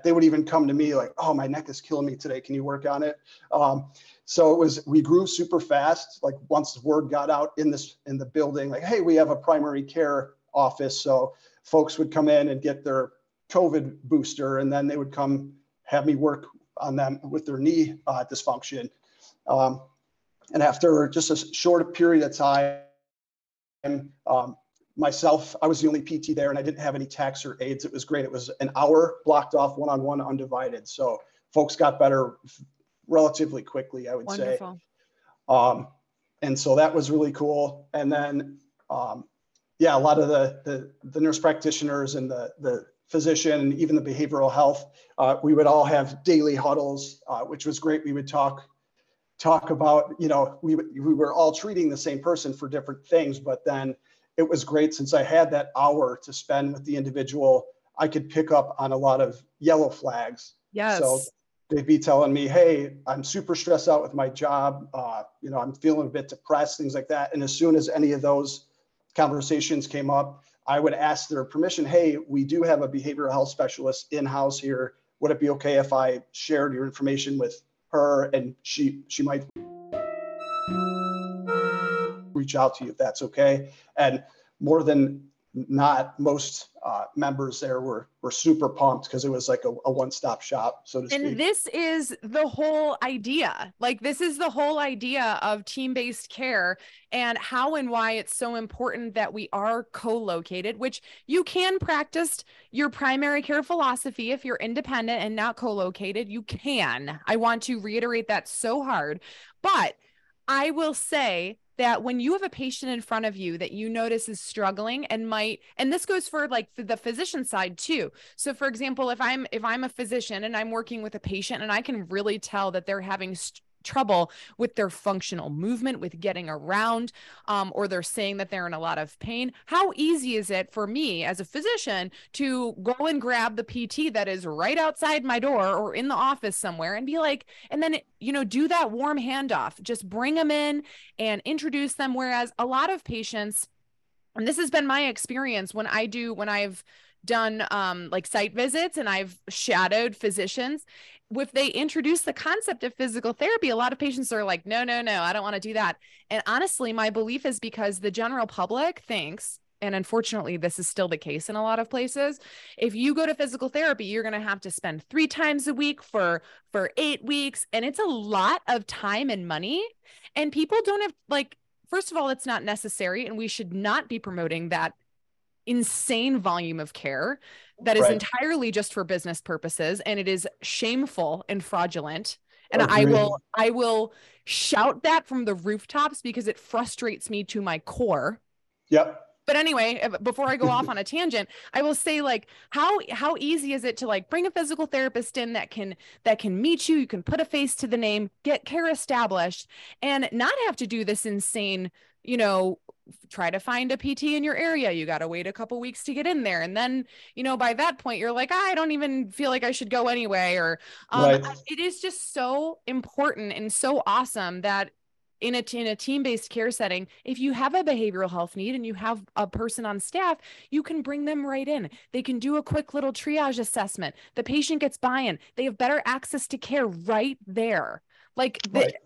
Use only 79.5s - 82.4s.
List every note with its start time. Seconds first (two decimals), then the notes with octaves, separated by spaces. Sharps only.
79.56 F4
79.93 D#5 E5
80.39 E6
80.68 F#3 F4
81.47 F3 A#4 E6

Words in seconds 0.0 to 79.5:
They would even come to me like, "Oh, my neck is killing me today. Can you work on it?" Um, so it was. We grew super fast. Like once the word got out in this in the building, like, "Hey, we have a primary care office." So folks would come in and get their COVID booster, and then they would come have me work on them with their knee uh, dysfunction. Um, and after just a short period of time, um, myself, I was the only PT there and I didn't have any techs or aides. It was great. It was an hour blocked off one on one, undivided. So folks got better relatively quickly, I would Wonderful. say. Um, and so that was really cool. And then, um, yeah, a lot of the, the, the nurse practitioners and the, the physician and even the behavioral health, uh, we would all have daily huddles, uh, which was great. We would talk talk about, you know, we, we were all treating the same person for different things, but then it was great since I had that hour to spend with the individual. I could pick up on a lot of yellow flags. Yes. So they'd be telling me, "Hey, I'm super stressed out with my job. Uh, you know, I'm feeling a bit depressed, things like that." And as soon as any of those conversations came up, I would ask their permission. Hey, we do have a behavioral health specialist in house here. Would it be okay if I shared your information with her, and she she might